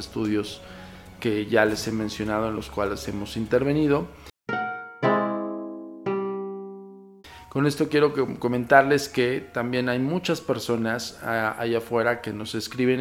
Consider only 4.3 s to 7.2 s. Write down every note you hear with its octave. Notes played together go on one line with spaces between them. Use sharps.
A#4 F#5
G#3 C4 E4 D5
G3